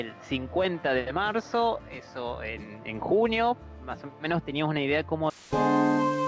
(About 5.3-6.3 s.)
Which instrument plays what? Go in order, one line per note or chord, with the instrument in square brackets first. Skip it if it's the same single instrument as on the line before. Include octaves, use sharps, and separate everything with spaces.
[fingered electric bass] D3 [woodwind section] G#3 B3 [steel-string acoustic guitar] D4 G#4 [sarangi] C5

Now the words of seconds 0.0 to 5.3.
el 50 de marzo, eso en, en junio, más o menos teníamos una idea como